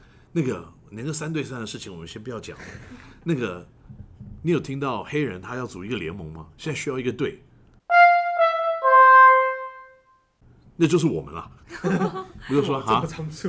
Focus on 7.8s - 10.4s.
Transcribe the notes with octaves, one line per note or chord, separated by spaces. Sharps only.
F5
E5
C5